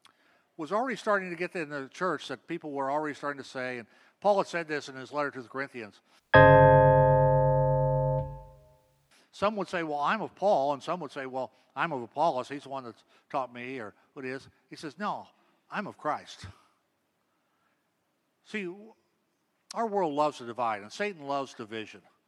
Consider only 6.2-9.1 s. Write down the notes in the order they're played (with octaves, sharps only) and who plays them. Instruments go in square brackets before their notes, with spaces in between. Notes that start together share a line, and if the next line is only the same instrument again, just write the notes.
[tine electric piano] G1 C#3 C5 D#5 A5 G#6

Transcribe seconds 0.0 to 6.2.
Was already starting to get in the church that people were already starting to say, and Paul had said this in his letter to the Corinthians.